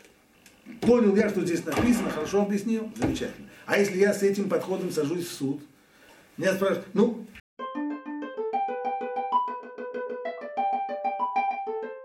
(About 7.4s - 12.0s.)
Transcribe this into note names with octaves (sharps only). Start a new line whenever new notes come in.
C5
D4
C5
D4
C5
A4
G5
B4
G5
B4
G5
B5
B4
B4
B4
B4
B4
E5
D5
G5
G5
D5
G5
B5
G5
G5
A4
C5